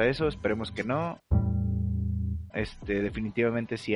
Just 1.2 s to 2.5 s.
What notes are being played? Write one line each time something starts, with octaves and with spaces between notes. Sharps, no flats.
E2 A2 G3